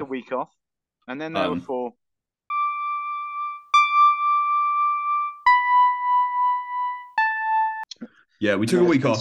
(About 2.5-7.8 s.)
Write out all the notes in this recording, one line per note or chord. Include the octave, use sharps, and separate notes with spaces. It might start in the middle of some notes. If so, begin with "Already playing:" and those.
Already playing: D6
D6
B5
A5